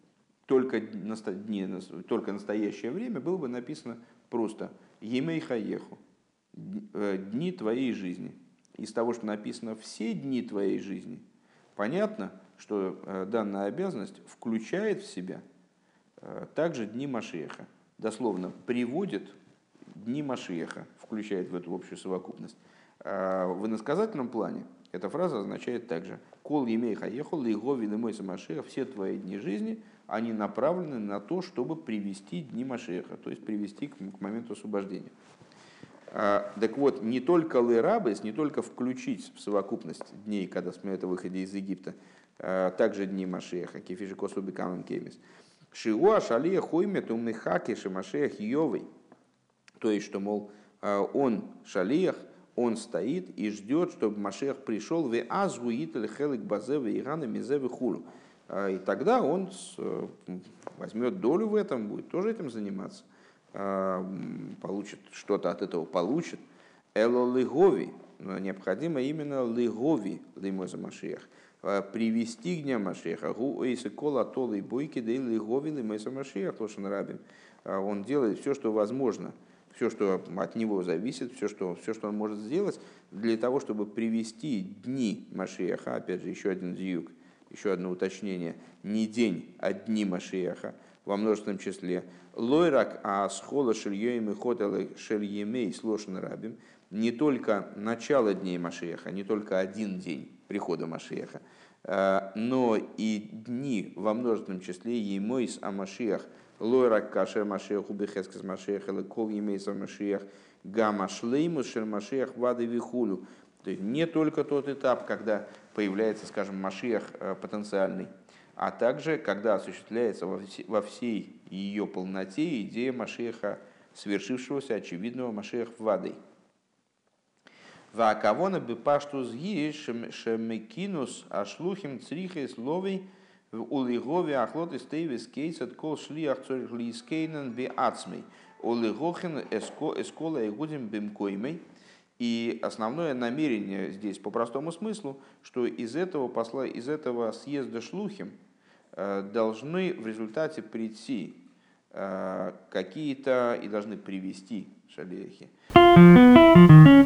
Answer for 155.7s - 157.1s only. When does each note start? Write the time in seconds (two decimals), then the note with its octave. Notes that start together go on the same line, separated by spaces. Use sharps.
155.76 F4
155.96 F3
156.16 B3
156.36 E4
156.55 F3
156.69 D#3
156.86 C#4